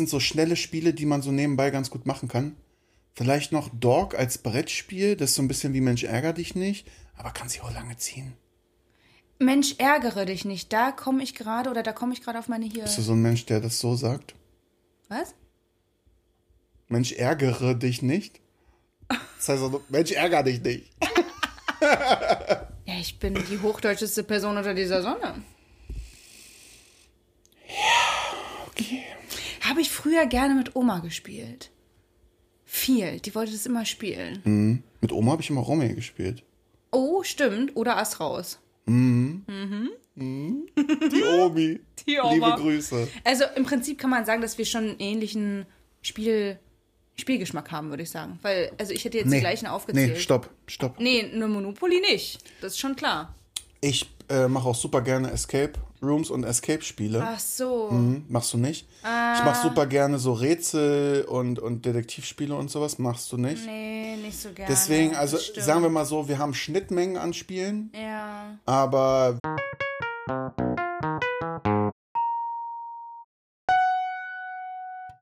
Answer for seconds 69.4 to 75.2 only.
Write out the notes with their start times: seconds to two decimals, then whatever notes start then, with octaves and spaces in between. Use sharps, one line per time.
69.44 D#3
69.58 C#5
69.80 C#5
70.02 A#4
70.29 C3
70.58 B1
70.77 F4
71.03 D#3
71.22 B4
71.41 E3
71.65 G#2
72.15 A#5
73.69 F#5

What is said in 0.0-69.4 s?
sind so schnelle Spiele, die man so nebenbei ganz gut machen kann. Vielleicht noch Dog als Brettspiel, das ist so ein bisschen wie Mensch ärger dich nicht, aber kann sich auch lange ziehen. Mensch, ärgere dich nicht. Da komme ich gerade oder da komme ich gerade auf meine hier. Bist du so ein Mensch, der das so sagt? Was? Mensch, ärgere dich nicht? Das heißt also, Mensch, ärgere dich nicht. Ja, ich bin die hochdeutscheste Person unter dieser Sonne. Okay. Habe ich früher gerne mit Oma gespielt. Viel. Die wollte das immer spielen. Mhm. Mit Oma habe ich immer Romy gespielt. Oh, stimmt. Oder Ass raus. Die Omi. Die Oma. Liebe Grüße. Also im Prinzip kann man sagen, dass wir schon einen ähnlichen Spiel, Spielgeschmack haben, würde ich sagen. Weil, also ich hätte jetzt die gleichen aufgezählt. Nee, stopp, stopp. Nee, nur Monopoly nicht. Das ist schon klar. Ich äh, mache auch super gerne Escape Rooms und Escape-Spiele. Ach so. Hm, machst du nicht? Ah. Ich mache super gerne so Rätsel und, und Detektivspiele und sowas. Machst du nicht? Nee, nicht so gerne. Deswegen, also sagen wir mal so, wir haben Schnittmengen an Spielen, Ja. aber